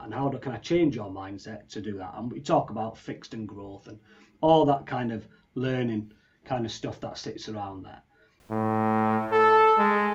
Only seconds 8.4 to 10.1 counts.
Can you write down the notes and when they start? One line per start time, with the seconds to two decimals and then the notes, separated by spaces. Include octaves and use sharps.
8.51 A2
9.32 A4
9.78 G#3